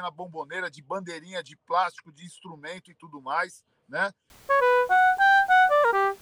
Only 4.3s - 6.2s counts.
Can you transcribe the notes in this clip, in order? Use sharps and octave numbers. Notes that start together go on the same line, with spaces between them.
C#5
B4
F#5
G5
F#5
D5
A#4
G4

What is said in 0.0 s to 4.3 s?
na bomboneira, de bandeirinha, de plástico, de instrumento e tudo mais, né?